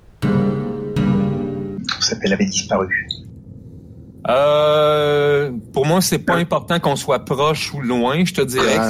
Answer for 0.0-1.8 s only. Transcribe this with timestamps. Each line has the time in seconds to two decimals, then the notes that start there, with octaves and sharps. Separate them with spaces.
0.22 G#2 C#3 G3 A#3
0.96 G2 C#3 G3 A#3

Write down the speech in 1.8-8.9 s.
s'appelle, avait disparu? Euh, pour moi, c'est pas important qu'on soit proche ou loin. Je te dirais Ah,